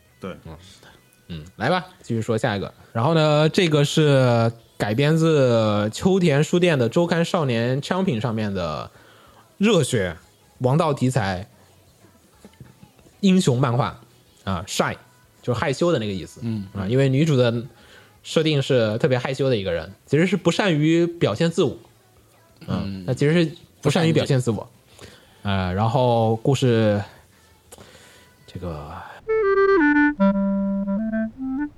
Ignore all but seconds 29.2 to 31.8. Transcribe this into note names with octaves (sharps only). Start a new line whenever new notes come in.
A4
G4
G4
G4
E4
D4
D4
G3
G3
G3
A3
A3
C4
D4